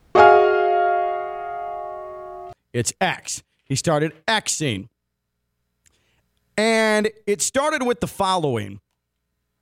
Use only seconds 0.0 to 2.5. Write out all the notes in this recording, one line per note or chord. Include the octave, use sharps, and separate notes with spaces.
F#4 G#4 D#5 F5 G#5 F6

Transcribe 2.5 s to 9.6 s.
it's X. He started Xing. And it started with the following